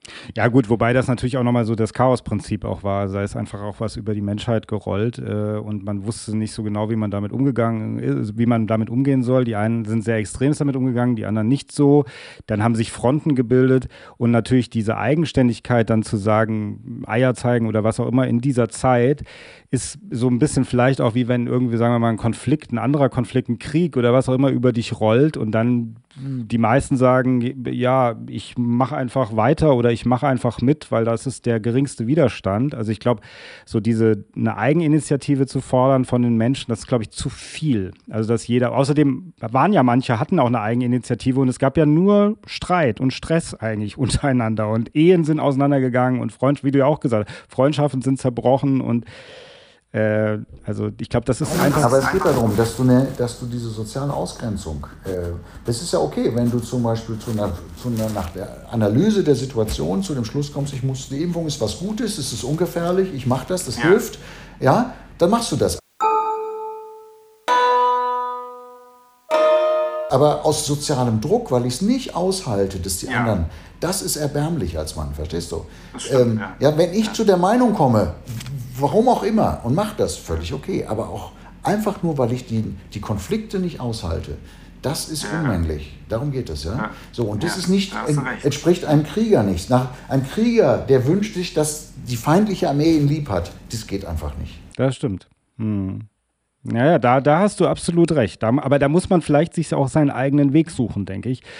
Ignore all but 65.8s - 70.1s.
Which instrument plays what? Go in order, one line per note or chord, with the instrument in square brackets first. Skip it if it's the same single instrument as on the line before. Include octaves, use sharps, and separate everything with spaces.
[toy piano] A4 A5 E6
[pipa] B3
[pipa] A#3 F4 [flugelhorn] D#5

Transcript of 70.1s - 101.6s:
Aber aus sozialem Druck, weil ich es nicht aushalte, dass die ja. anderen, das ist erbärmlich als Mann, verstehst du? Stimmt, ähm, ja. ja. wenn ich zu der Meinung komme, warum auch immer, und mach das, völlig okay, aber auch Einfach nur, weil ich die, die Konflikte nicht aushalte, Das ist ja. unmännlich. Darum geht es, ja? ja. So, und das ist nicht, entspricht einem Krieger nicht. Nach, ein Krieger, der wünscht sich, dass die feindliche Armee ihn lieb hat. Das geht einfach nicht. Das stimmt. Hm. Ja, da, da hast du absolut recht. Da, aber da muss man vielleicht sich auch seinen eigenen Weg suchen, denke ich.